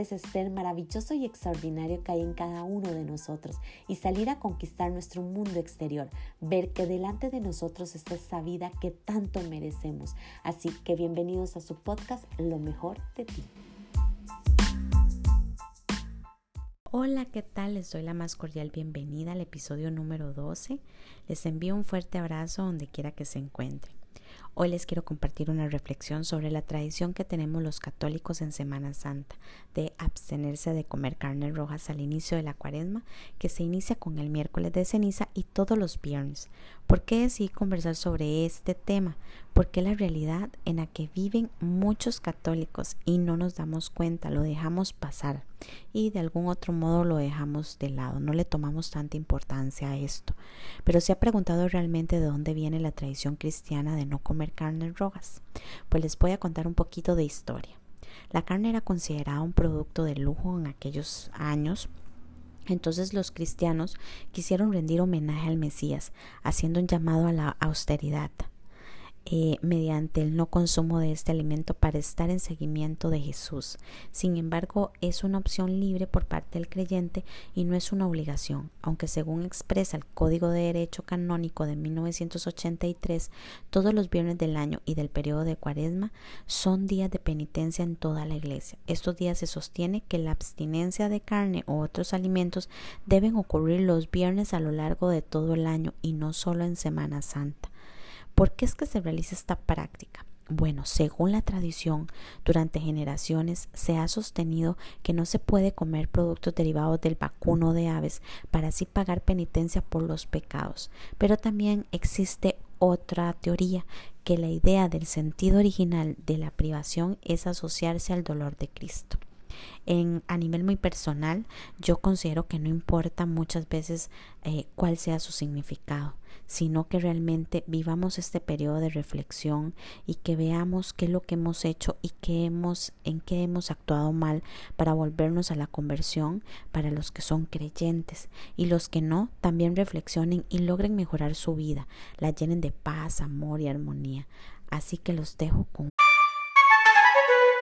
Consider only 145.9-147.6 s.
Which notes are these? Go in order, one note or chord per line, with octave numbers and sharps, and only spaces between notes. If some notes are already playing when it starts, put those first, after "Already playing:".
D6
C#6
A5
A5
G#5
B5
C#5
B4